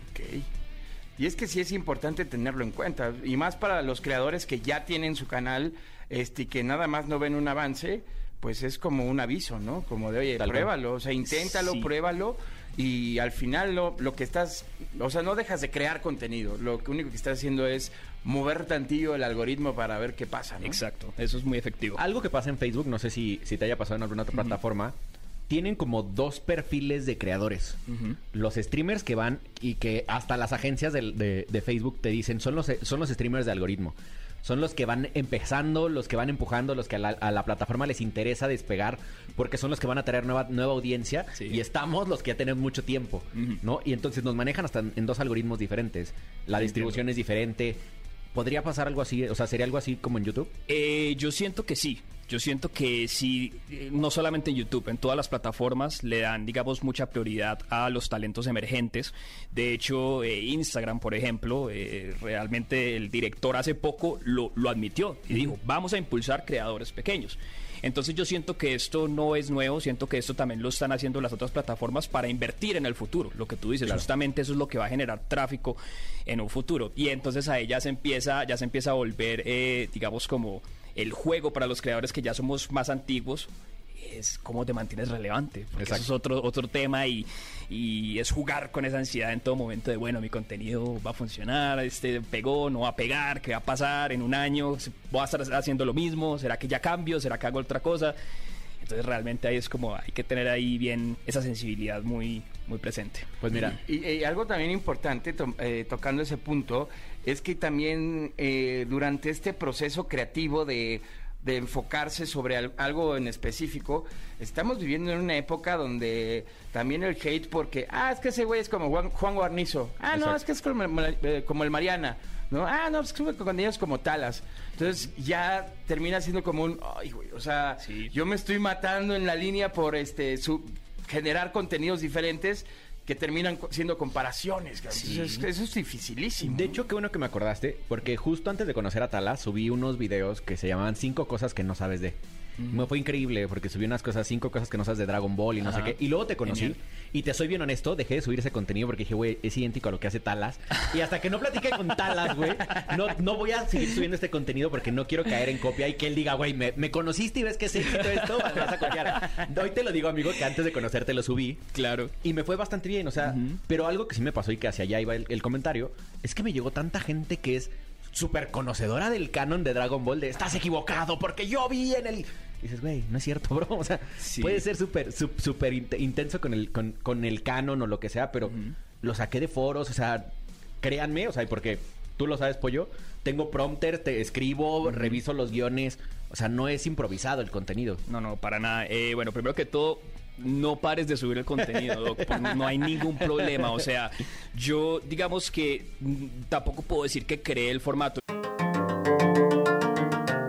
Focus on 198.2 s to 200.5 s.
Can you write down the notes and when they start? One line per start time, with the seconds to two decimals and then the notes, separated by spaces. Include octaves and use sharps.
198.28 G#3
198.43 C4
198.59 F3
198.74 G2
198.89 C4
199.05 D3
199.19 F3
199.35 D3
199.51 D4
199.66 F4
199.81 A#3
199.96 D#3
200.12 A#3
200.27 C3